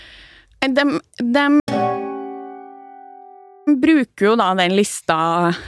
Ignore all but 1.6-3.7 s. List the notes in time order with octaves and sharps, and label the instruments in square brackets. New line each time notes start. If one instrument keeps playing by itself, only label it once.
[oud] C#4 [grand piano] G4 F#5